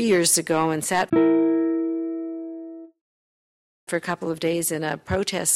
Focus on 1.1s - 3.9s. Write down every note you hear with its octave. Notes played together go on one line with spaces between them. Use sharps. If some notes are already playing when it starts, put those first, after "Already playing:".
E4 A#4